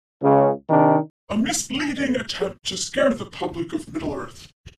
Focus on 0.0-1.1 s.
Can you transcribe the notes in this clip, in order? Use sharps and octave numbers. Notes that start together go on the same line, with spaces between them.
C#2 C#3
C3 D#3 D4 D#4